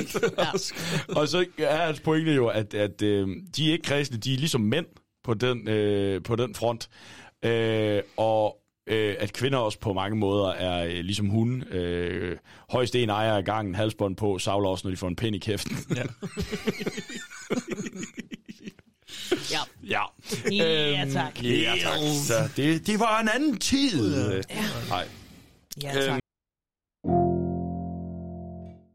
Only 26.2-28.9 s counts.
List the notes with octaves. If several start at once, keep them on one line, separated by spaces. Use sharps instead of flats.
F1 C3 F4 F5